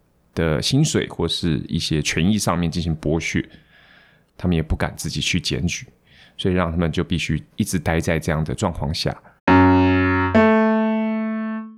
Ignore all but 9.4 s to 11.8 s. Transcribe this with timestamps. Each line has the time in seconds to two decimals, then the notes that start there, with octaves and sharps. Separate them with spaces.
9.47 F#2
10.35 A3